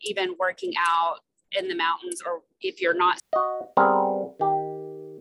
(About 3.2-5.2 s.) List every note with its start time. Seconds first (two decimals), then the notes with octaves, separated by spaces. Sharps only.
3.33 F#4 D#5
3.77 G3 B3 C4 G#4 A#4
4.40 D#3 G4